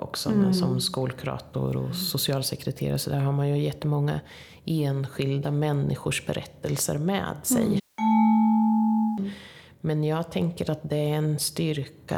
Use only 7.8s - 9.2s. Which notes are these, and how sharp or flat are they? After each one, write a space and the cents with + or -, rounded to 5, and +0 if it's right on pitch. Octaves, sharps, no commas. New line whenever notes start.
A3 +0 G#5 +0